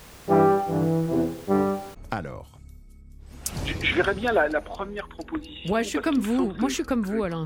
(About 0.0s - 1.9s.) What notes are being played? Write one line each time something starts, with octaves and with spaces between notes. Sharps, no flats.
G2 E3 G3
G2 D3 E3
E2 C3 E3
G2 D3 G3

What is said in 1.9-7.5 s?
Alors, Je, je verrais bien la, la première proposition. Ouais, je suis comme vous. Moi, je suis comme vous, Alain.